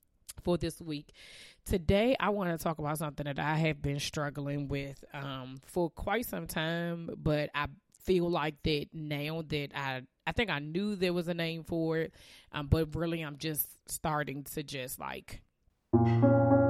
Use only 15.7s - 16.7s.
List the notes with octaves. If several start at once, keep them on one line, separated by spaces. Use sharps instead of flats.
A#2
C#4
C#4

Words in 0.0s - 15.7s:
for this week. Today, I want to talk about something that I have been struggling with um, for quite some time, but I feel like that now that I I think I knew there was a name for it, um, but really I'm just starting to just like